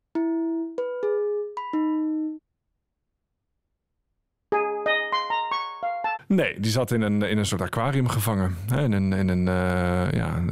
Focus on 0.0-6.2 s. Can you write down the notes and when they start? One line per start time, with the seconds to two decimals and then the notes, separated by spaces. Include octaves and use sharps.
0.15 E4
0.78 B4
1.03 G#4
1.57 B5
1.73 D#4
4.52 G#4
4.86 D#5
5.12 C6
5.30 A#5
5.51 C#6
5.83 F5
6.04 A5